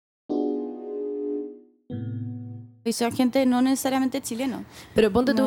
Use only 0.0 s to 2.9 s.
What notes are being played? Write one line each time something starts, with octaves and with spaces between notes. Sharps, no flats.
B3 D4 D#4 F4 F#4 G#4
A2 C3 B3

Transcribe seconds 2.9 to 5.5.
Y son gente no necesariamente chileno. Pero ponte tú, No.